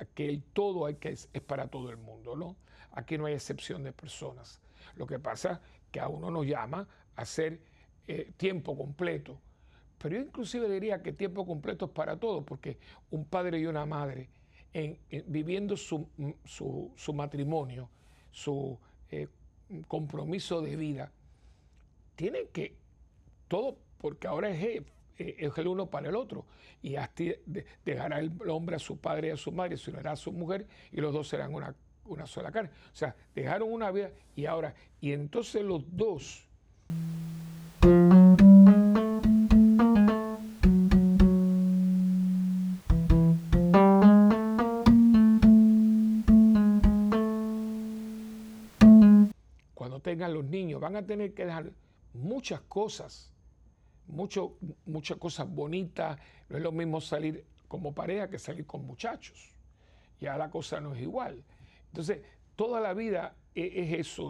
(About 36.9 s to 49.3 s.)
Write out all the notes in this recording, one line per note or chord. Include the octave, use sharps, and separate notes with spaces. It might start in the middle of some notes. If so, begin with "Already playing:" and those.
Already playing: E3
F3
F#3
G3
G#3
A3
A3
A3
A#3
G#3
A3
F#3
F#3
F#3
E3
E3
F3
G3
G#3
A3
A#3
A#3
A3
A3
A3
G#3
G#3
A3
A3
G#3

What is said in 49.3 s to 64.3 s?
cuando tengan los niños, van a tener que dejar muchas cosas, mucho, muchas cosas bonitas. No es lo mismo salir como pareja que salir con muchachos. Ya la cosa no es igual. Entonces, toda la vida e-, es eso,